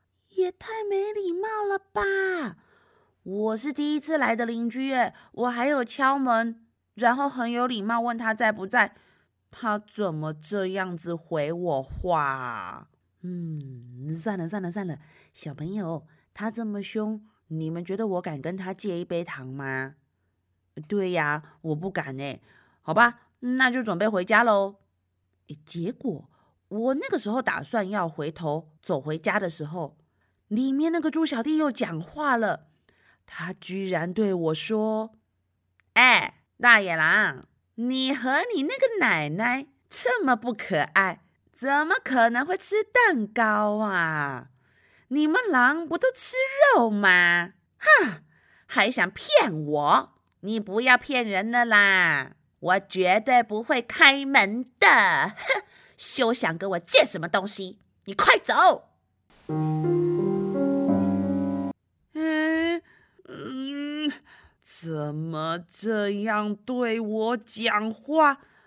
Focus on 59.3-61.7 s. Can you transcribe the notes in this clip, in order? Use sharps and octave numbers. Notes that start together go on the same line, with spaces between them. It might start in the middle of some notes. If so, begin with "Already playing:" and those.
D#3
F4
G3
C#4
G2
C#4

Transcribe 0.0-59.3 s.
也太没礼貌了吧！我是第一次来的邻居，我还有敲门，然后很有礼貌问他在不在，他怎么这样子回我话？嗯，算了算了算了，小朋友，他这么凶，你们觉得我敢跟他借一杯糖吗？对呀，我不敢哎。好吧，那就准备回家喽。结果我那个时候打算要回头走回家的时候，里面那个猪小弟又讲话了。他居然对我说：“哎，大野狼，你和你那个奶奶这么不可爱，怎么可能会吃蛋糕啊？你们狼不都吃肉吗？哼，还想骗我？你不要骗人了啦！我绝对不会开门的！哼，休想跟我借什么东西！你快走！